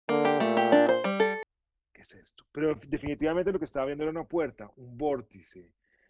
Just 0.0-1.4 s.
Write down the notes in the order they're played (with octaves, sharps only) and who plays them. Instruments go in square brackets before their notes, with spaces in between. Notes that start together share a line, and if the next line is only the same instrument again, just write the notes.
[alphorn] D3 [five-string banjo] A#3
[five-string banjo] G4
[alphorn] A#2 [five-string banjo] A3
[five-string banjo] G4
D4
C5
G3
A4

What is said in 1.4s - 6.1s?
¿Qué es esto? Pero definitivamente lo que estaba viendo era una puerta, un vórtice,